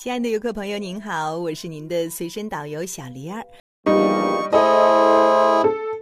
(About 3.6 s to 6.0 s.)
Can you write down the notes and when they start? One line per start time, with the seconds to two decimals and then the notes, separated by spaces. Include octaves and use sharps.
3.86 A#1 E2 G2 G3 D#4 C#6
4.53 A2 E4 G#4 A4 C5 D#5
5.64 A4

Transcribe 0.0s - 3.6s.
亲爱的游客朋友，您好，我是您的随身导游小黎儿，